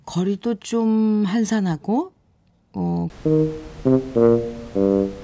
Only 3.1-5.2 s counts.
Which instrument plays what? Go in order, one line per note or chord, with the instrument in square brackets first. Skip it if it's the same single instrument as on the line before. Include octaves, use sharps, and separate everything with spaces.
[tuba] D#3
C3
A#2
G2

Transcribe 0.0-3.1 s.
거리도 좀 한산하고, 어,